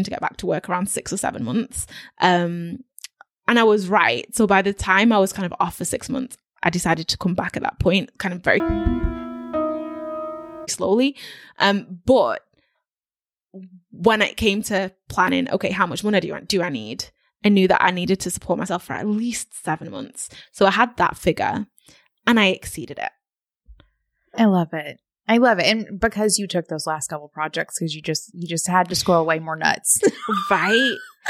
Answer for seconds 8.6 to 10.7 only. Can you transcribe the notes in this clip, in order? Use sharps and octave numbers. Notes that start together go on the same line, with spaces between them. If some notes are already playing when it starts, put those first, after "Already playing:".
Already playing: E4 F4
G#3
B3
B3
D#4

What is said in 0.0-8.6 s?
to get back to work around six or seven months. Um, and I was right. So by the time I was kind of off for six months, I decided to come back at that point, kind of very